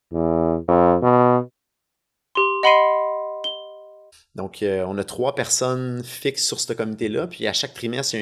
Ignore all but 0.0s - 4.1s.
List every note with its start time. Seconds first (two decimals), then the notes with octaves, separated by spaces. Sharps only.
0.13 E2
0.68 F2
1.02 B2
2.35 G4 C6
2.63 D#5 F#5 B5 C6 C7 D#7
3.44 G7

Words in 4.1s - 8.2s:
donc, euh, on a trois personnes fixes sur ce comité-là, puis à chaque trimestre, il